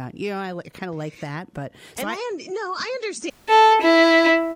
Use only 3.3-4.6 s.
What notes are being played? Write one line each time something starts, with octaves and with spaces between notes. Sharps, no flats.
A4
E4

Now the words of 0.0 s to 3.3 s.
on. You know, I kind of like that, but so And I, I- no, I understand